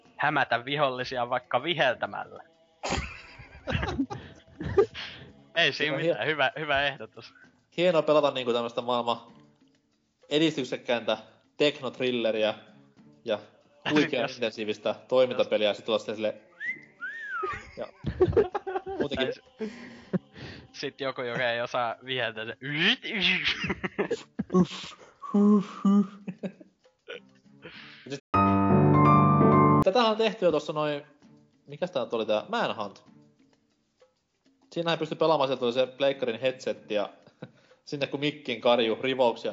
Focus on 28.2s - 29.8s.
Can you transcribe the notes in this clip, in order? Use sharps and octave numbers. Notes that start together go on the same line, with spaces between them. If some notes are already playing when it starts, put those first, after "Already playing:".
G2 D#6
D3 F#3 A3
C6
G2 D6
D3 F#3 A3
C6